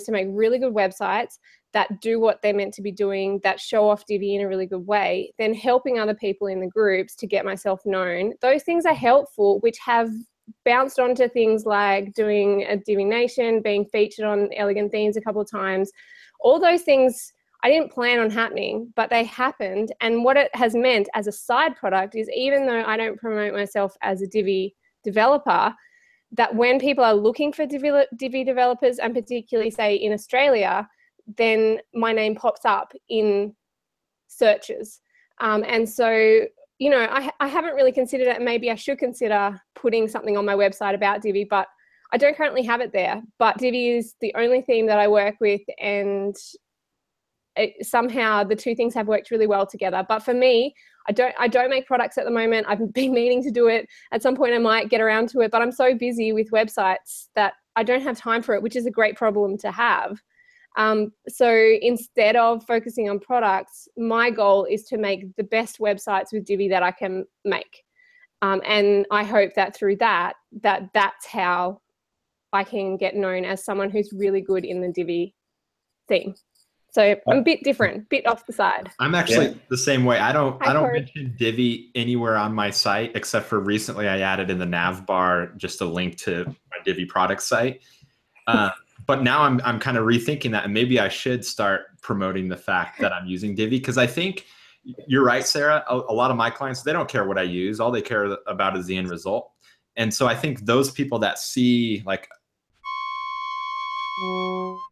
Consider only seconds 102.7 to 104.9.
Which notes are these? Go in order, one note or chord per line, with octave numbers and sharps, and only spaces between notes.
C6 C#6
F#3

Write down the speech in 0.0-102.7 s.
to make really good websites that do what they're meant to be doing, that show off Divi in a really good way, then helping other people in the groups to get myself known. Those things are helpful, which have bounced onto things like doing a Divi Nation, being featured on Elegant Themes a couple of times. All those things I didn't plan on happening, but they happened. And what it has meant as a side product is even though I don't promote myself as a Divi developer, that when people are looking for Divi, developers, and particularly say in Australia, then my name pops up in searches. Um, and so, you know, I, I haven't really considered it. Maybe I should consider putting something on my website about Divi, but I don't currently have it there. But Divi is the only theme that I work with, and it, somehow the two things have worked really well together. But for me, I don't I don't make products at the moment. I've been meaning to do it. At some point I might get around to it, but I'm so busy with websites that I don't have time for it, which is a great problem to have. Um, so instead of focusing on products, my goal is to make the best websites with Divi that I can make. Um, and I hope that through that, that that's how I can get known as someone who's really good in the Divi theme. So I'm a bit different, bit off the side. I'm actually Yeah. the same way. I don't Hi, I don't Corey. mention Divi anywhere on my site except for recently I added in the nav bar just a link to my Divi product site. Uh, but now I'm I'm kind of rethinking that and maybe I should start promoting the fact that I'm using Divi because I think you're right, Sarah. A, a lot of my clients they don't care what I use. All they care about is the end result. And so I think those people that see like